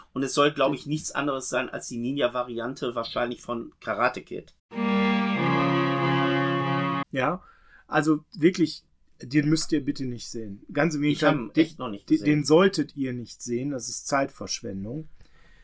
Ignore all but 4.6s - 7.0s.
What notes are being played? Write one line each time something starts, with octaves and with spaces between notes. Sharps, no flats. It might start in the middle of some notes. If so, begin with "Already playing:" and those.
G3 A#3
C#3 F3
C#3 F3
C#3 F3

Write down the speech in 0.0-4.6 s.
Und es soll, glaube ich, nichts anderes sein als die Ninja-Variante wahrscheinlich von Karate Kid.